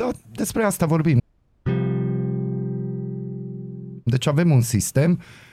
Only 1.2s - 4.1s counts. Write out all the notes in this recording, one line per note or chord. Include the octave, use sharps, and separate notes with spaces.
C3 F3 G3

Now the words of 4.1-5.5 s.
Deci avem un sistem